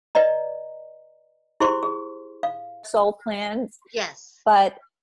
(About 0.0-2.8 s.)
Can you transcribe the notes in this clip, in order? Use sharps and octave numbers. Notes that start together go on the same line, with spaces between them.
B4 D5 D#5 A#5
E4 G4 G#4 C5 C6 C#6
G#4
F5